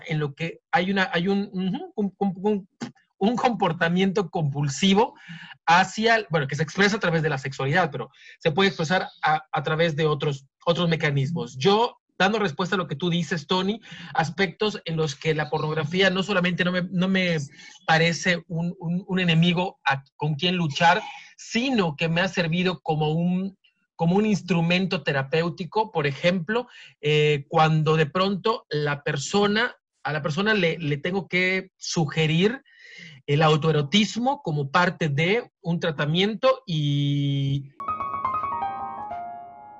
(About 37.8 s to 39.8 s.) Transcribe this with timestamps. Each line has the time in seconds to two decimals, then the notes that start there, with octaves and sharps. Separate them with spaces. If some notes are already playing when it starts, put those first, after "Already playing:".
Already playing: C#6
37.88 D#6
38.00 C#6
38.13 C#6
38.25 C6
38.34 D#6
38.43 C#6
38.52 A#5
38.62 G5
38.80 G5
38.98 G#5
39.11 F5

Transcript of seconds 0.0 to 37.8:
en lo que hay, una, hay un, un, comportamiento compulsivo hacia, bueno, que se expresa a través de la sexualidad, pero se puede expresar a, a través de otros, otros mecanismos. Yo dando respuesta a lo que tú dices, Tony, aspectos en los que la pornografía no solamente no me, no me parece un, un, enemigo con quien luchar, sino que me ha servido como un, como un instrumento terapéutico, por ejemplo, eh, cuando de pronto la persona a la persona le, le tengo que sugerir el autoerotismo como parte de un tratamiento y,